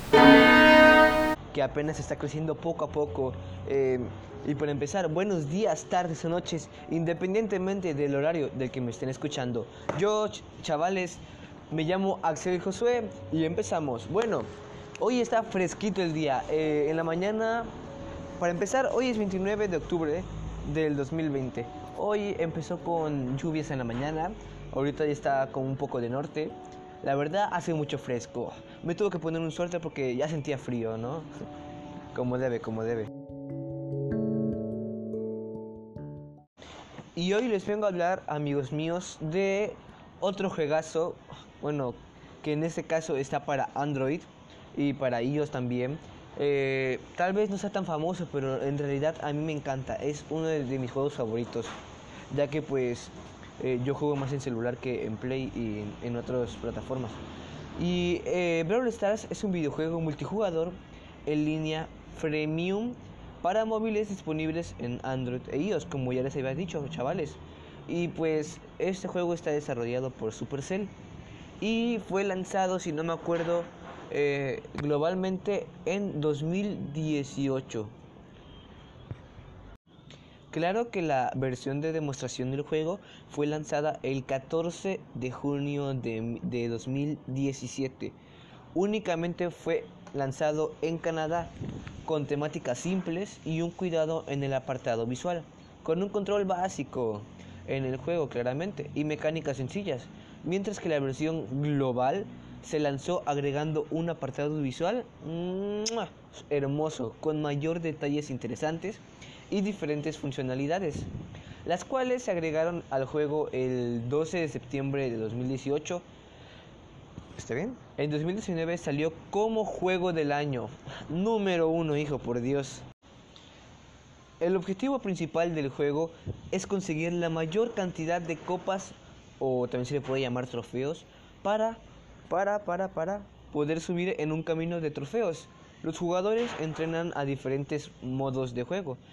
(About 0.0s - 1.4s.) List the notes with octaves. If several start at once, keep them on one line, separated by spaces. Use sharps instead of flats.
B3 C#4 D#4 A4